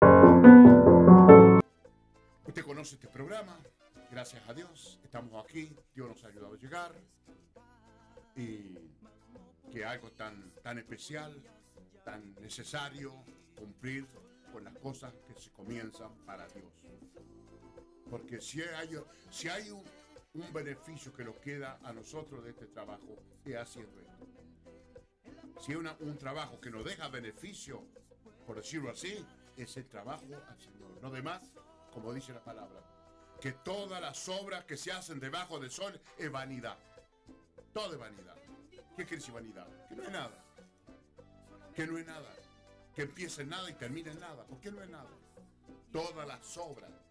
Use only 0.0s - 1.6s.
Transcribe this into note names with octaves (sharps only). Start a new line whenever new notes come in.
F#1
F2
B3
F1
F2
F#3
A1 A4